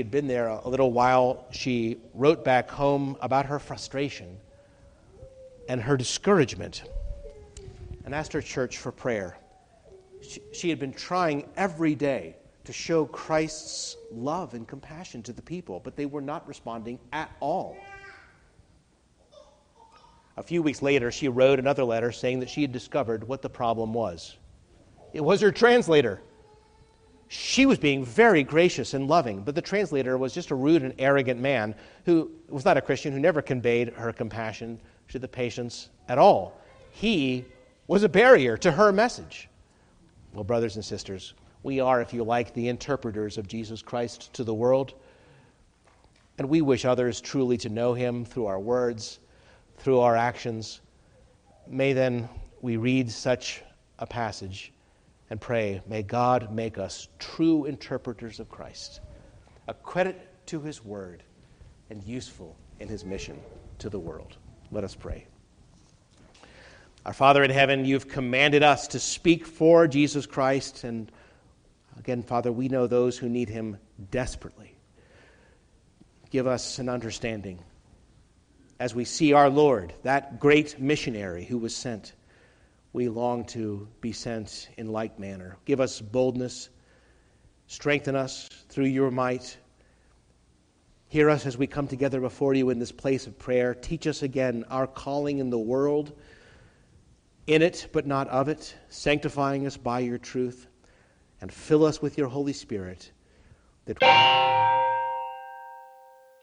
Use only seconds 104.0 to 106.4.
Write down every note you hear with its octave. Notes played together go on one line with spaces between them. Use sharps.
C5 G5 G#5 A#5